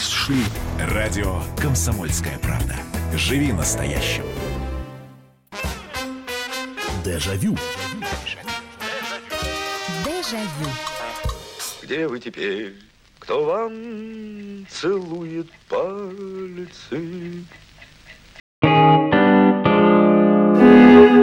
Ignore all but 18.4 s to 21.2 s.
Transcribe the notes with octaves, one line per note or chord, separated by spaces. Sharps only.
D#3 C#4 G#4
G3 B3 D4
F3 G#3 D4
B3 G#4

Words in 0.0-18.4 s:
шли. Радио «Комсомольская правда». Живи настоящим. Дежавю. Дежавю. Где вы теперь? Кто вам целует пальцы?